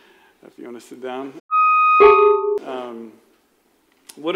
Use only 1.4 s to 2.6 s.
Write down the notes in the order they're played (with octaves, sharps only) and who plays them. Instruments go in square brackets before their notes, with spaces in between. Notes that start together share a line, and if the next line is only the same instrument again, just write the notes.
[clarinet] D#6
[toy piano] G4 G#4 A5